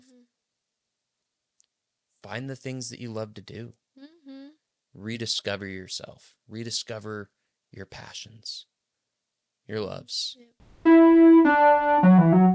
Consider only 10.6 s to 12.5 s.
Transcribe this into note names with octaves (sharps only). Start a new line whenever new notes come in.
E4
D4
F#3
E3
F#3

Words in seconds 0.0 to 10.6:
Mhm. Find the things that you love to do. Mhm. Rediscover yourself, rediscover your passions, your loves, Yep.